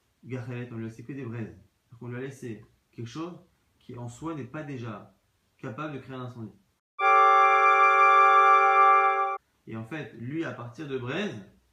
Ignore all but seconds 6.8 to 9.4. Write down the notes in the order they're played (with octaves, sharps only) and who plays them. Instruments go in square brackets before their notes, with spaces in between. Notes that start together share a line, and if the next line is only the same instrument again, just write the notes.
[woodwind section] G4 A4 C#5 F5 D6